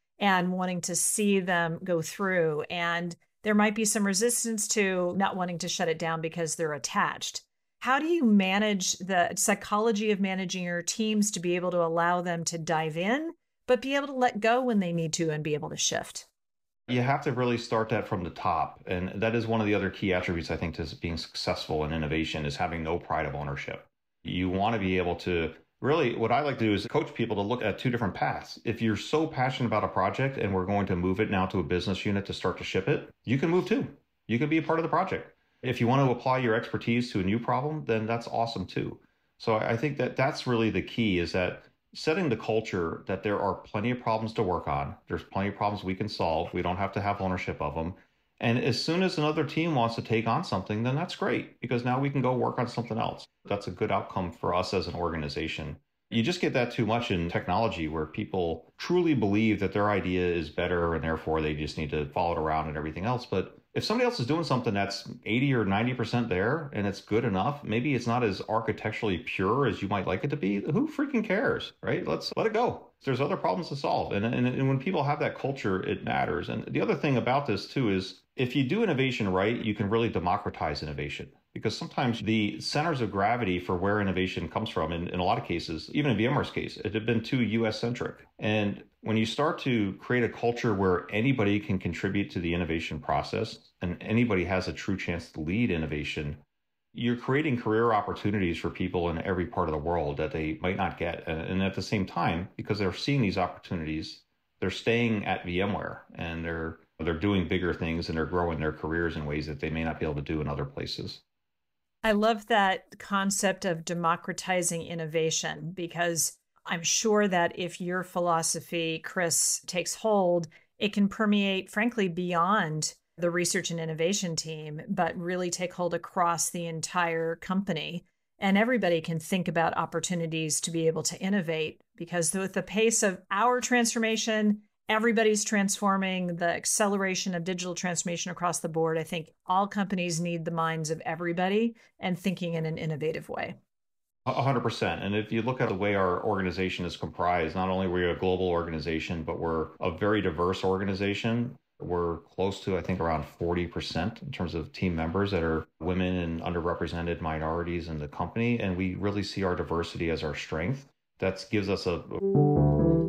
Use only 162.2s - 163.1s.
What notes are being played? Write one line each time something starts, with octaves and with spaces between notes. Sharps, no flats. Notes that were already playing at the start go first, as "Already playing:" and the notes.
Already playing: G3
D3
D2
E3